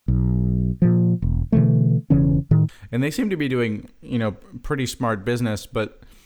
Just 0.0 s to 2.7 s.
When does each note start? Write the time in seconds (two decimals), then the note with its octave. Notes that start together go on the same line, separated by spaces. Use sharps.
0.08 B1
0.82 A#2 F3
1.22 E1
1.52 B2 D3 E3 A3
2.10 E1 C#3 E3 C#4
2.51 A2 D#3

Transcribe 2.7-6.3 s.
and they seem to be doing, you know, pretty smart business, but